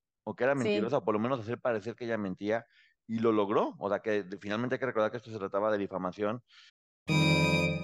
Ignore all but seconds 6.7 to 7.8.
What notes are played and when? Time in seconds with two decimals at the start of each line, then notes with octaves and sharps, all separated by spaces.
7.09 F2 D#3 E3 G3 D#6 D7